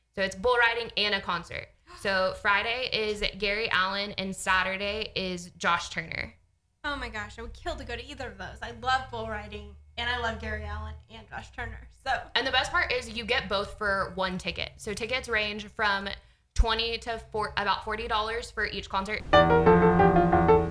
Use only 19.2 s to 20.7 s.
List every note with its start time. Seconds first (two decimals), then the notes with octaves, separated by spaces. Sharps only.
19.33 E2 D5
19.50 A#4
19.66 F3 A4
19.82 A4
19.99 E2 G4
20.16 F4
20.32 E2 F4
20.48 A4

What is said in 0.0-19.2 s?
So it's bull riding and a concert. So Friday is Gary Allan and Saturday is Josh Turner. oh my gosh, I would kill to go to either of those. I love bull riding and I love Gary Allan and Josh Turner. So And the best part is you get both for one ticket. So tickets range from 20 to four, about $40 for each concert.